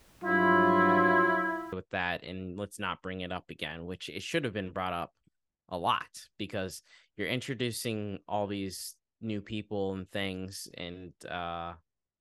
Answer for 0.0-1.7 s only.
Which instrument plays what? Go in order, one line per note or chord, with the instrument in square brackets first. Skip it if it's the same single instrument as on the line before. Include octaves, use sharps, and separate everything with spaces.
[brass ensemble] G2 F3 F#3 [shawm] E4 [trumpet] F4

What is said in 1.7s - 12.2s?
with that and let's not bring it up again which it should have been brought up a lot because you're introducing all these new people and things and uh